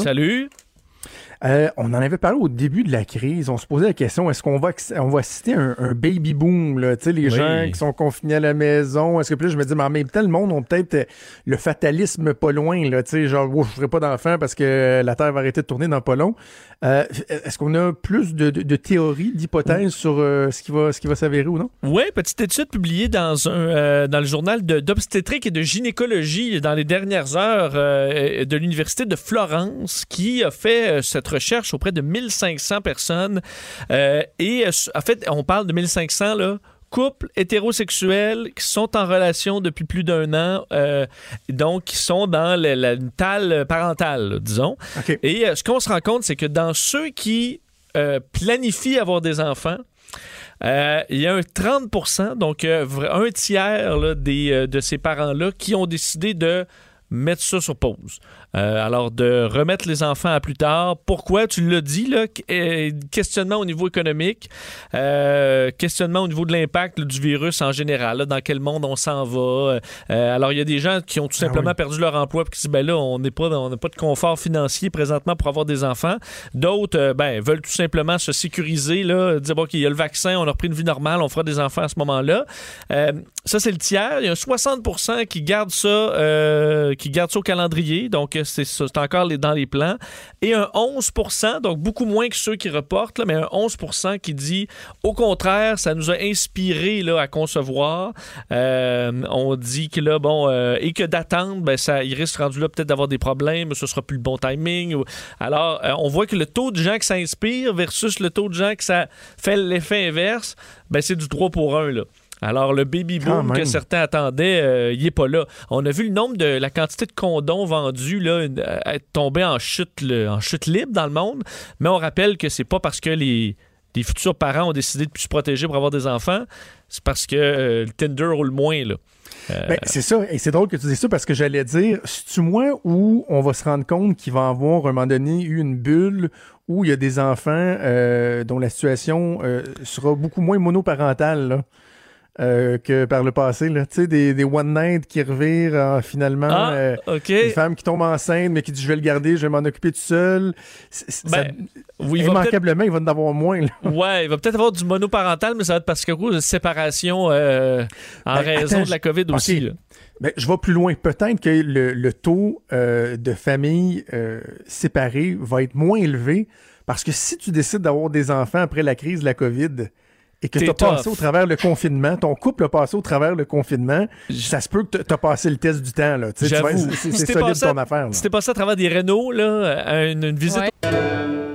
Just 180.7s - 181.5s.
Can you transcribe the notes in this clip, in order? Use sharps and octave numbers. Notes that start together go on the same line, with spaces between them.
E3
D3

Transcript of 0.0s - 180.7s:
Salut. Euh, on en avait parlé au début de la crise. On se posait la question est-ce qu'on va on va citer un, un baby boom là, tu sais les Oui. gens qui sont confinés à la maison. Est-ce que là je me dis mais en même temps le monde ont peut-être euh, le fatalisme pas loin là, tu sais genre oh, je ferai pas d'enfants parce que la terre va arrêter de tourner dans pas long. Euh, est-ce qu'on a plus de, de, de théories, d'hypothèses sur euh, ce qui va ce qui va s'avérer ou non? Oui, petite étude publiée dans un dans le journal d'obstétrique et de gynécologie dans les dernières heures de l'université de Florence qui a fait euh, cette recherche auprès de 1500 personnes Euh, et euh, en fait on parle de 1500 là couples hétérosexuels qui sont en relation depuis plus d'un an, euh, donc qui sont dans la, la- une tale parentale, disons. Et euh, ce qu'on se rend compte, c'est que dans ceux qui euh, planifient avoir des enfants, il y a un 30 donc un tiers là, des, de ces parents-là qui ont décidé de mettre ça sur pause. Euh, alors, de remettre les enfants à plus tard. Pourquoi? Tu l'as dit, là, euh, questionnement au niveau économique, euh, questionnement au niveau de l'impact du virus en général, là, dans quel monde on s'en va. Euh, alors, il y a des gens qui ont tout Ah simplement perdu leur emploi et qui disent, ben là, on n'est pas, on n'a pas de confort financier présentement pour avoir des enfants. D'autres, ben, veulent tout simplement se sécuriser, là, dire, bon, OK, il y a le vaccin, on a repris une vie normale, on fera des enfants à ce moment-là. Ça, c'est le tiers. Il y a un 60% qui gardent ça, qui gardent ça au calendrier. Donc, euh, c'est encore dans les plans. Et un 11 donc beaucoup moins que ceux qui reportent, là, mais un 11 qui dit, au contraire, ça nous a inspiré là, à concevoir. Euh, on dit que là, bon, euh, et que d'attendre, ben, ça, il risque rendu là peut-être d'avoir des problèmes, ce sera plus le bon timing. Alors, on voit que le taux de gens que ça inspire versus le taux de gens que ça fait l'effet inverse, ben, c'est du 3 pour 1, là. Alors, le baby Quand boom que même. certains attendaient, euh, il est pas là. On a vu le nombre de la quantité de condoms vendus là, euh, être tombé en chute, en chute libre dans le monde. Mais on rappelle que c'est pas parce que les, les futurs parents ont décidé de plus se protéger pour avoir des enfants, c'est parce que euh, le Tinder roule moins. Là. Euh, Ben, c'est ça, et c'est drôle que tu dises ça parce que j'allais dire, c'est-tu moi où on va se rendre compte qu'il va avoir, à un moment donné, eu une bulle où il y a des enfants euh, dont la situation euh, sera beaucoup moins monoparentale là, euh, que par le passé. Tu sais, des, des one night qui revirent en, finalement Ah, euh, OK. une femme qui tombe enceinte mais qui dit je vais le garder, je vais m'en occuper tout seul. Ben, ça- oui, il va immanquablement, il va en avoir moins. là. Ouais, il va peut-être avoir du monoparental, mais ça va être parce que de séparation euh, en Ben, raison attends, de la COVID aussi. là. Ben, je vais plus loin. Peut-être que le, le taux euh, de familles euh, séparées va être moins élevé parce que si tu décides d'avoir des enfants après la crise de la COVID et que T'es tu as passé au travers le confinement, ton couple a passé au travers le confinement, ça se peut que tu as passé le test du temps. Là. Tu sais, tu vas- J'avoue. C'est Si solide passé- ton affaire. là. Si t'es passé à travers des Renault, là, une, une visite Ouais.